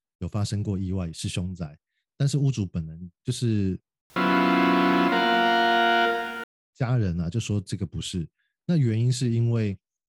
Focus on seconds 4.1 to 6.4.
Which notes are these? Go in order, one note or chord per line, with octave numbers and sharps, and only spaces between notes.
F#3 B3 C#4 E4 F4 C5
A#3 F4 A#4 F5 F#5